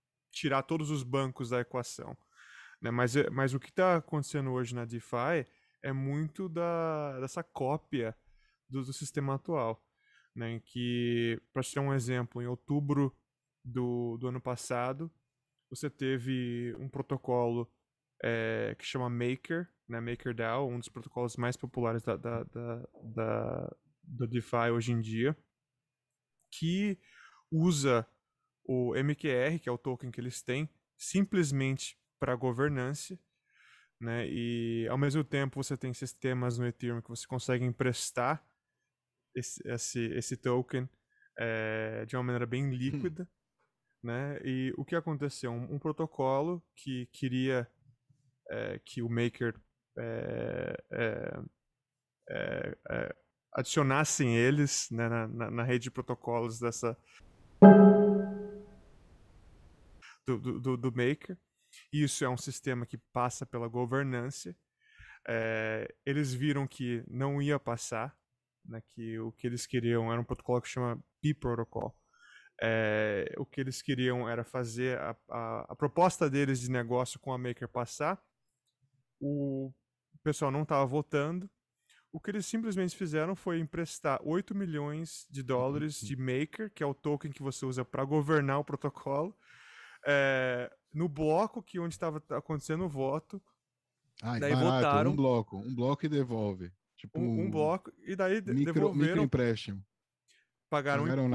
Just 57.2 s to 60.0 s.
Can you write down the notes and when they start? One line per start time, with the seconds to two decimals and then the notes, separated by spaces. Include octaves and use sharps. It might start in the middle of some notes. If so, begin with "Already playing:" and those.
57.62 G3 G#4 E5 G6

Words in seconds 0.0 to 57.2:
tirar todos os bancos da equação. Né? Mas, é, mas o que está acontecendo hoje na DeFi é muito da, dessa cópia do, do sistema atual. Né? Em que, para te ter um exemplo, em outubro do, do ano passado, você teve um protocolo é, que chama Maker, né? MakerDAO, um dos protocolos mais populares da, da, da, da, da DeFi hoje em dia, que usa o MQR, que é o token que eles têm, simplesmente para governança, né? E ao mesmo tempo você tem sistemas no Ethereum que você consegue emprestar esse, esse, esse token é, de uma maneira bem hum. líquida, né? E o que aconteceu? Um, um protocolo que queria é, que o Maker é, adicionassem eles né, na, na, na, rede de protocolos dessa,